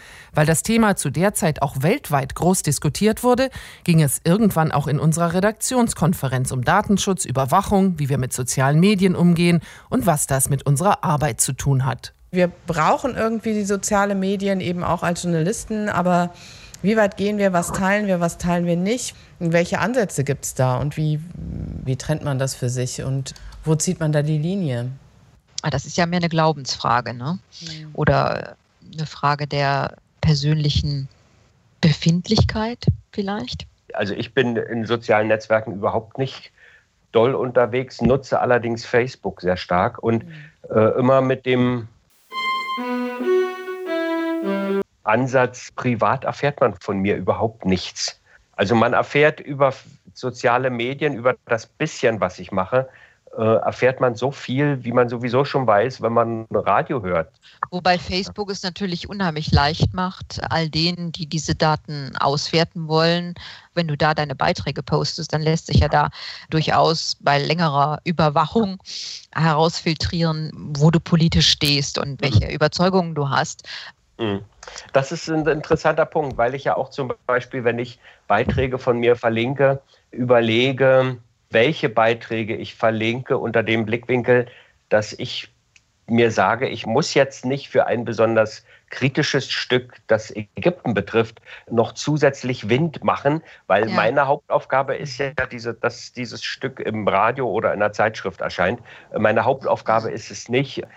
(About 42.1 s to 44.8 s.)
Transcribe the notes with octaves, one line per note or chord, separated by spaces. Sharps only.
C6
B3
F#4
E4
G3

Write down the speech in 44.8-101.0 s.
Ansatz, privat erfährt man von mir überhaupt nichts. Also man erfährt über soziale Medien, über das bisschen, was ich mache, äh, erfährt man so viel, wie man sowieso schon weiß, wenn man Radio hört. Wobei Facebook es natürlich unheimlich leicht macht, all denen, die diese Daten auswerten wollen. Wenn du da deine Beiträge postest, dann lässt sich ja da durchaus bei längerer Überwachung herausfiltrieren, wo du politisch stehst und welche mhm. Überzeugungen du hast. Mhm. Das ist ein interessanter Punkt, weil ich ja auch zum Beispiel, wenn ich Beiträge von mir verlinke, überlege, welche Beiträge ich verlinke unter dem Blickwinkel, dass ich mir sage, ich muss jetzt nicht für ein besonders kritisches Stück, das Ägypten betrifft, noch zusätzlich Wind machen, weil ja. meine Hauptaufgabe ist ja, diese, dass dieses Stück im Radio oder in der Zeitschrift erscheint. Meine Hauptaufgabe ist es nicht,